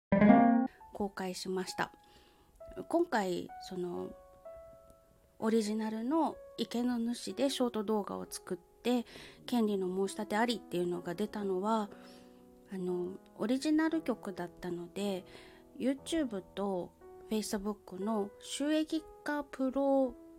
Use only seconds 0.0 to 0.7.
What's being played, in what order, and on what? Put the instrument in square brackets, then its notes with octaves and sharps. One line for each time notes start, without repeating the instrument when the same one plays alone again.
[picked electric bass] G3
G#3
[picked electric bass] A#3 [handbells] C4